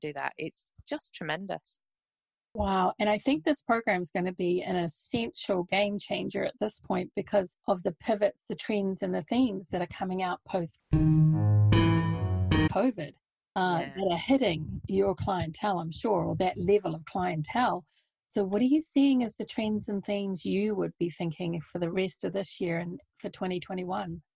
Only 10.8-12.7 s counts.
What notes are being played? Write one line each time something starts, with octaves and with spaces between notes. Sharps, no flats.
D#3
G#2
A2 E3
F#2
D#3